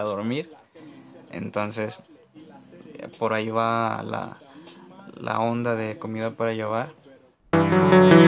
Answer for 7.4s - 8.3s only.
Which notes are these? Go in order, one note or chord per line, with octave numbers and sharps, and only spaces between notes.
G2 E3
F#3
D3
F#3
E3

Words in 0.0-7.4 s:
dormir. Entonces por ahí va la, la onda de comida para llevar